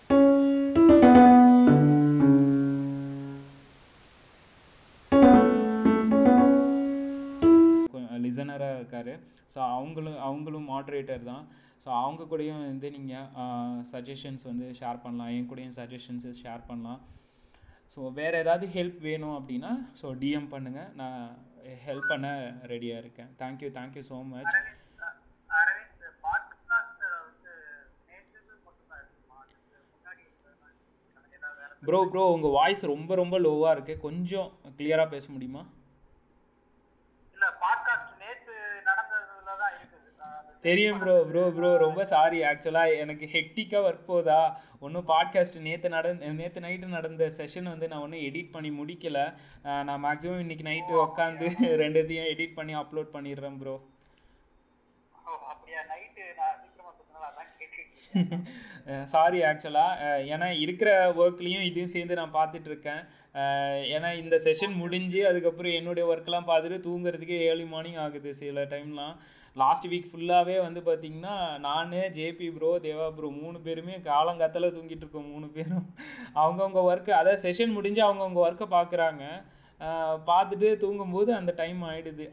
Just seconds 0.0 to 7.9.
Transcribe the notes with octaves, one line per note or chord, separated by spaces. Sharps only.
C#4
E4
D4
B3
B3
D3
C#3
C#4
B3
A3
A3
C#4
B3
C#4
E4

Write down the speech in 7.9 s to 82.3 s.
லிசனராக இருக்கார். ஸோ அவங்களும் அவங்களும் மாட்ரேட்டர் தான். ஸோ அவங்க கூடயும் வந்து நீங்கள் சஜஷன்ஸ் வந்து ஷேர் பண்ணலாம். என் கூடயும் சஜஷன்ஸு ஷேர் பண்ணலாம். ஸோ வேறு ஏதாவது ஹெல்ப் வேணும் அப்படின்னா ஸோ டிஎம் பண்ணுங்கள் நான் ஹெல்ப் பண்ண ரெடியாக இருக்கேன். Thank you thank you so much bro bro உங்கள் வாய்ஸ் ரொம்ப ரொம்ப லோவாக இருக்குது கொஞ்சம் கிளியராக பேச முடியுமா? இல்லை பாட் நேத்து நடந்ததுல தான் இருக்குது அது தெரியும் ப்ரோ ப்ரோ ப்ரோ ரொம்ப சாரி ஆக்சுவலாக எனக்கு ஹெக்டிக்காக ஒர்க் போதா ஒன்றும் பாட்காஸ்ட் நேற்று நடந்த நேற்று நைட்டு நடந்த செஷன் வந்து நான் ஒன்றும் எடிட் பண்ணி முடிக்கல. நான் மேக்ஸிமம் இன்னைக்கு நைட்டு உட்காந்து ரெண்டுத்தையும் எடிட் பண்ணி அப்லோட் பண்ணிடுறேன் ப்ரோ ஓ அப்படியா நைட்டு நான் சீக்கிரமா சொன்னதால அதான் கேட்டுக்கிட்டு சாரி ஆக்சுவலாக ஏன்னா இருக்கிற ஒர்க்லேயும் இதையும் சேர்ந்து நான் பார்த்துட்டு இருக்கேன். ஏன்னா இந்த செஷன் முடிஞ்சு அதுக்கப்புறம் என்னுடைய ஒர்க்லாம் பார்த்துட்டு தூங்குறதுக்கே ஏர்லி மார்னிங் ஆகுது சில டைம்லாம் லாஸ்ட் வீக் ஃபுல்லாகவே வந்து பார்த்தீங்கன்னா நான் ஜேபி ப்ரோ தேவா ப்ரோ மூணு பேருமே காலங்காத்தால தூங்கிட்டு இருக்கோம் மூணு பேரும். அவங்கவுங்க ஒர்க்கு அதாவது செஷன் முடிஞ்சு அவங்கவுங்க ஒர்க்கை பார்க்குறாங்க. பார்த்துட்டு தூங்கும்போது அந்த டைம் ஆயிடுது.